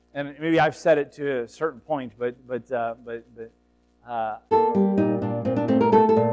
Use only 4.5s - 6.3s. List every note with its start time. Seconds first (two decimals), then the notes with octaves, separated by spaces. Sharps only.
4.51 A#3 A4
4.74 G3 G4
4.97 A#2 D#4
5.22 A#2 D4
5.45 A#2 C4
5.56 D4
5.68 A3 C4
5.81 A#4
5.92 A3 A4
6.09 A4
6.16 A#2